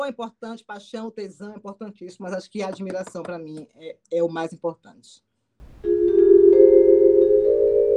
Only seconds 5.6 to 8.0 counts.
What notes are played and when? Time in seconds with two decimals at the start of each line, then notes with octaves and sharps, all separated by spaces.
5.84 F4 G#4
6.08 G4
6.18 F4 G#4
6.53 G#4 C5
7.21 G#4 C5
7.44 A#4 D5
7.67 A#4 D5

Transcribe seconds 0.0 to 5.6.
é importante, paixão, tesão é importantíssimo, mas acho que a admiração para mim é, é o mais importante.